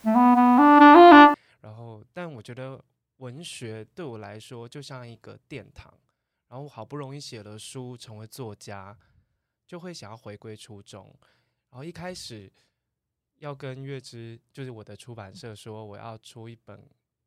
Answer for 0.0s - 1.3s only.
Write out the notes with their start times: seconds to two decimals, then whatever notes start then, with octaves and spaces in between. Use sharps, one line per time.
0.06 A3
0.15 B3
0.36 B3
0.58 D4
0.79 D4
0.95 F4
1.12 D4